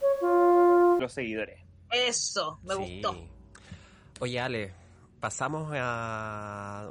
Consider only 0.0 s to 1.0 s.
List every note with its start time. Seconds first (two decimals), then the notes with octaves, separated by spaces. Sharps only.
0.02 C#5
0.21 F4